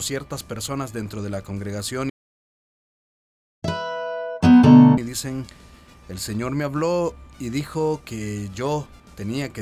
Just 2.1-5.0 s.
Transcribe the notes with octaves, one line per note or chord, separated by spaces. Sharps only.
B4 E5
F#3 B3 C5
B2 D3 A3 A#5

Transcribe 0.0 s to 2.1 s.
ciertas personas dentro de la congregación